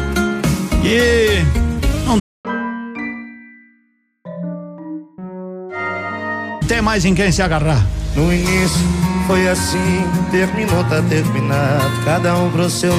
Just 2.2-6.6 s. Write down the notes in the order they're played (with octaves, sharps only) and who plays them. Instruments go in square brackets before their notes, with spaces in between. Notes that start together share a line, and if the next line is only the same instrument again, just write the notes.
[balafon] G3 G#5 [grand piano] A#3 B5 G6
[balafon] A#3 D4 D6 [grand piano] B6 D7
[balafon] F3 D5 D#5
[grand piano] D4
[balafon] D#4
[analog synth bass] F#3
[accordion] G2 D#5 [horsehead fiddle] F5 A#5
[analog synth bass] A3 [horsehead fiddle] A#5